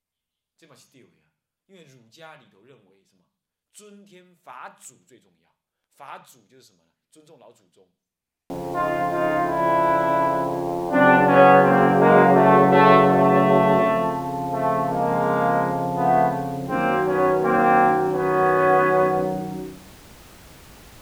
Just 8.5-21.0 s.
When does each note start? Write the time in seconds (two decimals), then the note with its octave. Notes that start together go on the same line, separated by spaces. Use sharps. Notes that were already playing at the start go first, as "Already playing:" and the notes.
Already playing: F2 C#3 F3
8.74 D#4 F4
9.10 D#4 F4
9.46 D4 E4
10.90 E2 C#3 F#3 C4 D4
11.26 B3 C#4
11.63 A#3 C4
11.99 G#3 A#3
12.35 A3
12.71 A3
13.08 A3
13.80 F2 C#3 F3
14.53 A3
14.88 G#3 A#3
15.96 A3 B3
16.69 F#2 D#3 F#3 A#3 C4
17.05 B3 C#4
17.41 A#3 C4
18.13 B3 C#4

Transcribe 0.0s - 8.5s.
这嘛是对的。因为儒家里头认为什么尊天法祖最重要，法祖就是什么呢？尊重老祖宗，